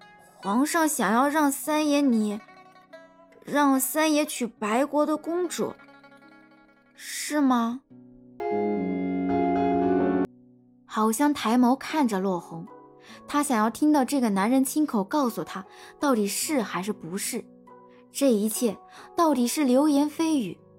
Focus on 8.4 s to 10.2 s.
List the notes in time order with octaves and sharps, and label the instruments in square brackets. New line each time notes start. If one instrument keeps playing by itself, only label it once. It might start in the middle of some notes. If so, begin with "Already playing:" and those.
Already playing: [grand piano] F4 G#4
[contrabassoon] G#2
F#2
[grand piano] F4 G#4
F4 G#4
G#4
D4 F#4
A3 C#4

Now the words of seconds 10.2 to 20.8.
好香抬眸看着落红。她想要听到这个男人亲口告诉她，到底是还是不是？这一切到底是流言蜚语，